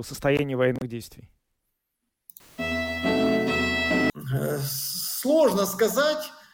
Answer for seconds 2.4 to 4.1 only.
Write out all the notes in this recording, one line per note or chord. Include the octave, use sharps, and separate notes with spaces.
E2 E5
C3 F#3 A3 D#4 E5
E2 E5
C3 F#3 A3 D#4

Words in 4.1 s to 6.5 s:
Сложно сказать.